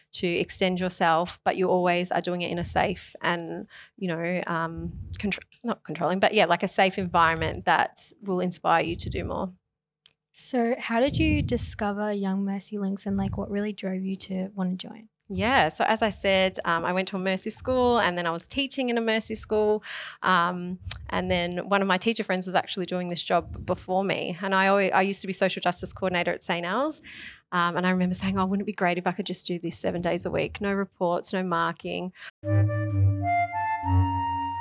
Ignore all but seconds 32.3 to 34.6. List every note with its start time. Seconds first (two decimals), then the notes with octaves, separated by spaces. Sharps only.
32.45 G#2 D5
32.67 D5
32.91 G2
33.22 F5
33.53 A5
33.85 F#2 A#5